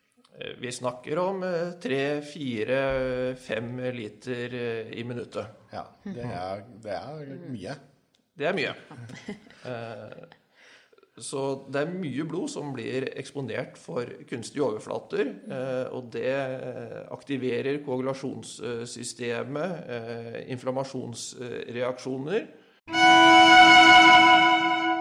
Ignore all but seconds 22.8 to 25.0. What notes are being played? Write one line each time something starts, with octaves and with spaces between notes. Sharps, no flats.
E4 F#5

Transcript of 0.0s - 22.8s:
Eh, vi snakker om eh, tre, fire, fem liter eh, i minuttet. Ja, det er, det er mye. Det er mye. Så det er mye blod som blir eksponert for kunstige overflater. Eh, og det aktiverer koagulasjonssystemet, eh, inflammasjonsreaksjoner.